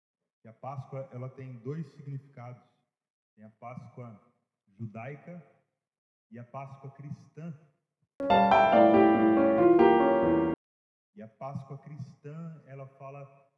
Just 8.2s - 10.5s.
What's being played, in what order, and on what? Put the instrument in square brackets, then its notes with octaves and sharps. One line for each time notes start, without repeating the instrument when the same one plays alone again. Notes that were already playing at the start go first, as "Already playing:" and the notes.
Already playing: [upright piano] C#4
G3 F5 A5
G3 E5 G5
A2 D5 F5
A2 G4
A2
C#4
E3 F4
A#3 G4
C#4
E2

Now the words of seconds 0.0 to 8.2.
que a Páscoa ela tem dois significados. Tem a Páscoa judaica e a Páscoa cristã.